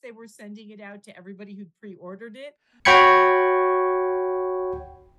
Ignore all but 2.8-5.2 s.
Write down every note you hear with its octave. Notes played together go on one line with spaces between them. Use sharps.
F#4 C#5 G5 B5 G#6 C#7